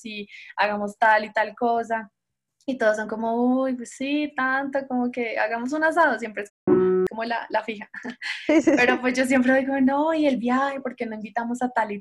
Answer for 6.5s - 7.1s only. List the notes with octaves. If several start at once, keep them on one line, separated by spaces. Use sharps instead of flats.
F#3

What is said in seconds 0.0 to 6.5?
Y hagamos tal y tal cosa. Y todos son como, uy, pues sí, tanto, como que hagamos un asado, siempre es